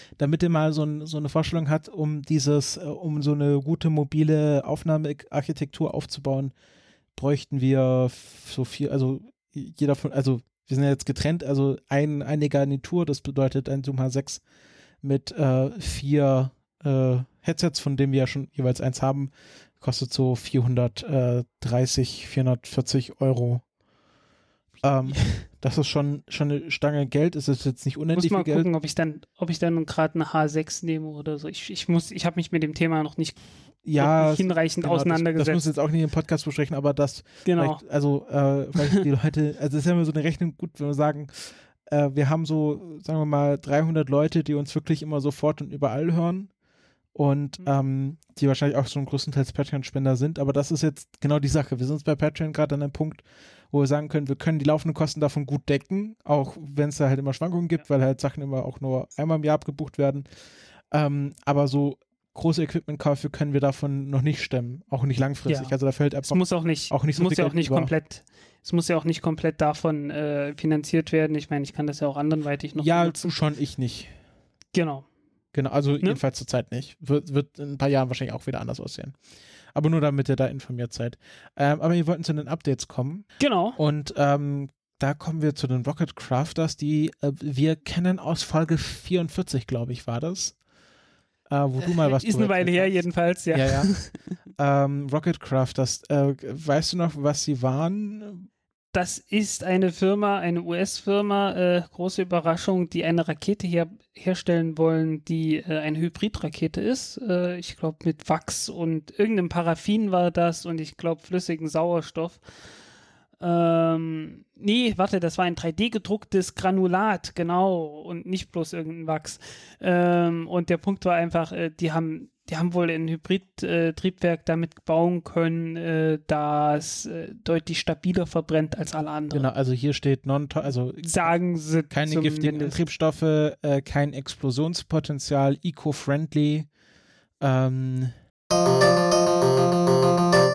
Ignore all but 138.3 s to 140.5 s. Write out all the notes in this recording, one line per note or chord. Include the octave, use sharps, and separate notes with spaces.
F3 D#5
C3
F3 D5
F3
F3 D#5
F3
C3
F3
F3
C3
F3
F3
C3 D5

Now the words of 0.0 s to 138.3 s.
damit ihr mal so, ein, so eine Vorstellung hat, um dieses, äh, um so eine gute mobile Aufnahmearchitektur aufzubauen, bräuchten wir so viel, also jeder von, also wir sind ja jetzt getrennt, also ein, eine Garnitur, das bedeutet ein Zoom H6 mit äh, vier äh, Headsets, von denen wir ja schon jeweils eins haben, kostet so 430, 440 Euro. Ähm, das ist schon, schon eine Stange Geld, es ist jetzt nicht muss unendlich mal viel Geld. gucken, ob ich dann, ob ich dann gerade eine H6 nehme oder so. Ich, ich muss, ich habe mich mit dem Thema noch nicht, Ja, noch nicht hinreichend genau, Das, das auseinandergesetzt. muss jetzt auch nicht im Podcast besprechen, aber das genau. Also, äh, vielleicht die Leute, also es ist ja immer so eine Rechnung gut, wenn wir sagen, äh, wir haben so, sagen wir mal, 300 Leute, die uns wirklich immer sofort und überall hören und Mhm. ähm, die wahrscheinlich auch schon größtenteils Patreon-Spender sind, aber das ist jetzt genau die Sache. Wir sind bei Patreon gerade an einem Punkt, wo wir sagen können, wir können die laufenden Kosten davon gut decken, auch wenn es da halt immer Schwankungen gibt, weil halt Sachen immer auch nur einmal im Jahr abgebucht werden. Ähm, aber so große Equipmentkäufe können wir davon noch nicht stemmen, auch nicht langfristig. Ja. Also da fällt Es einfach muss auch nicht, auch nicht es so muss ja auch nicht über. komplett, es muss ja auch nicht komplett davon äh, finanziert werden. Ich meine, ich kann das ja auch anderweitig noch ja, benutzen. du schon, ich nicht. Genau. Genau, also Ne? jedenfalls zur Zeit nicht. Wird, wird in ein paar Jahren wahrscheinlich auch wieder anders aussehen. Aber nur damit ihr da informiert seid. Ähm, aber wir wollten zu den Updates kommen. Genau. Und ähm, da kommen wir zu den Rocket Crafters, die äh, wir kennen aus Folge 44, glaube ich, war das. Äh, wo du mal was Ist eine Weile her, jedenfalls, ja. Ja, ja. ähm, Rocket Crafters, äh, weißt du noch, was sie waren? Das ist eine Firma, eine US-Firma, äh, große Überraschung, die eine Rakete her herstellen wollen, die äh, eine Hybridrakete ist. Äh, ich glaube mit Wachs und irgendeinem Paraffin war das und ich glaube flüssigen Sauerstoff. Ähm, nee, warte, das war ein 3D gedrucktes Granulat, genau, und nicht bloß irgendein Wachs. Ähm, und der Punkt war einfach, äh, die haben, die haben wohl ein Hybrid-Triebwerk damit bauen können, äh, das äh, deutlich stabiler verbrennt als alle anderen. Genau, also hier steht non, also Sagen sie keine giftigen zumindest. Antriebsstoffe, äh, kein Explosionspotenzial, eco-friendly. Ähm,